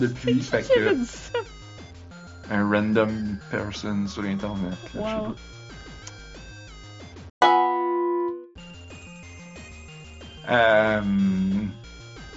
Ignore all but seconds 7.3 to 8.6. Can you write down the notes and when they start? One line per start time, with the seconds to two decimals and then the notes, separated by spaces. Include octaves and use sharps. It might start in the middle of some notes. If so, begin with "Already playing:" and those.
7.42 B3 F4 E5 F#5 G#5 B5